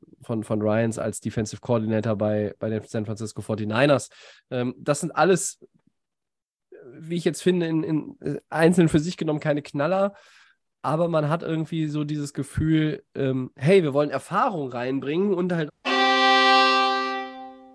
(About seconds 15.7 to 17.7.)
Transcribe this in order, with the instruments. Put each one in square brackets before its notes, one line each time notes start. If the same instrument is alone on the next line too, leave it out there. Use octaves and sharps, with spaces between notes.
[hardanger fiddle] C4 G4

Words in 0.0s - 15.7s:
von, von Ryans als Defensive Coordinator bei, bei den San Francisco 49ers. Ähm, das sind alles, wie ich jetzt finde, in, in äh, einzeln für sich genommen keine Knaller. Aber man hat irgendwie so dieses Gefühl, ähm, hey, wir wollen Erfahrung reinbringen und halt